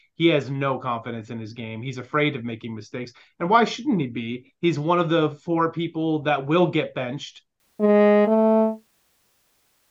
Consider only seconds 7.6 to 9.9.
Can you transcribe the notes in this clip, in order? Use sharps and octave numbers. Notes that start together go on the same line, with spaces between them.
G#3
A3